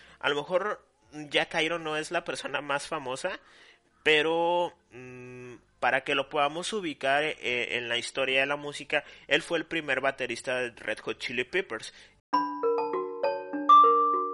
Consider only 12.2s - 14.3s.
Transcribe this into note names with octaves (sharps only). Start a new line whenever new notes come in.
D4 B5
A#4
A5
F#4
C#5 A5
D4
D6
A#4
F#4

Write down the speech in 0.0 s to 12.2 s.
A lo mejor Jack Iron no es la persona más famosa, pero mm, para que lo podamos ubicar eh, en la historia de la música, él fue el primer baterista de Red Hot Chili Peppers.